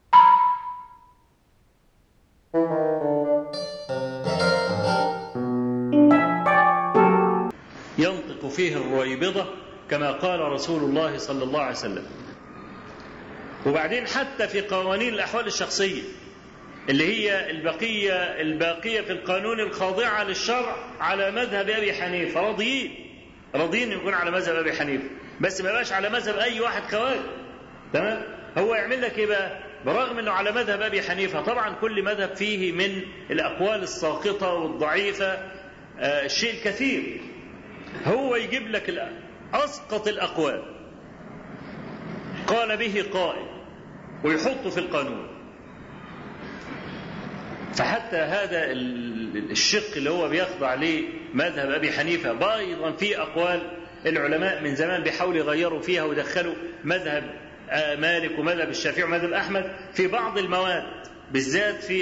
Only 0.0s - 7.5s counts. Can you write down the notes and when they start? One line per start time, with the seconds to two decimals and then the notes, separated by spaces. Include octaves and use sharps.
0.13 A#5 B5
2.54 E3
2.70 D#3
3.00 D3
3.24 D4
3.53 D5
3.89 C3
4.24 F2 D#3 D#4 E5
4.39 A#4 C5 D5 D#5 F5 A#5
4.68 A#1 G#2
4.84 D4 D#4 G4 A#4
5.35 B2
5.92 D4
6.11 F3 E5 G#5
6.46 D5 G5 G#5 C#6
6.95 F#3 A#3 G4 A4 A#4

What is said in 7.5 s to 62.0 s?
ينطق فيه الرويبضة كما قال رسول الله صلى الله عليه وسلم. وبعدين حتى في قوانين الأحوال الشخصية اللي هي البقية الباقية في القانون الخاضعة للشرع على مذهب أبي حنيفة راضيين راضيين يكون على مذهب أبي حنيفة. بس ما يبقاش على مذهب أي واحد خوارج تمام؟ هو يعمل لك إيه بقى؟ برغم أنه على مذهب أبي حنيفة طبعا كل مذهب فيه من الأقوال الساقطة والضعيفة آه الشيء الكثير. هو يجيب لك أسقط الأقوال. قال به قائل ويحطه في القانون. فحتى هذا الشق اللي هو بيخضع ليه مذهب أبي حنيفة أيضا في أقوال العلماء من زمان بيحاولوا يغيروا فيها ويدخلوا مذهب مالك ومذهب الشافعي ومذهب أحمد في بعض المواد بالذات في